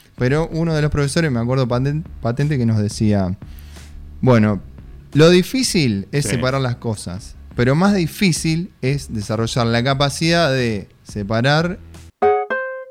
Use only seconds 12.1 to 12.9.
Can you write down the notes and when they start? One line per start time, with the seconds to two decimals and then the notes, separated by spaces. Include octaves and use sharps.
12.22 G#4 C#5 F#5
12.50 C5